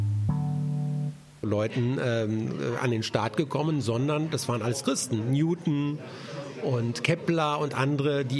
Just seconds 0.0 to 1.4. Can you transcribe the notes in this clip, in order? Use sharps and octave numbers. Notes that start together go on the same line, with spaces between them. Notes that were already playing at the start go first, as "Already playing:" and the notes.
Already playing: G#2 D4
D3 F#3 B3